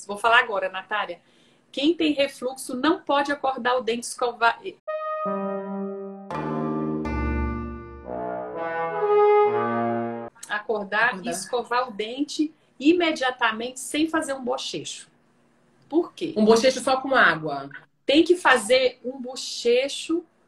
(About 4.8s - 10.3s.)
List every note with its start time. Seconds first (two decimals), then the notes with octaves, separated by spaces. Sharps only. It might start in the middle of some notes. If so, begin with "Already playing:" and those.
4.87 D#5
5.26 G3
6.30 D#2 D3 F3
7.05 C#2 A#2 D4
8.04 B1
8.54 E3
8.92 G#4
9.46 A#2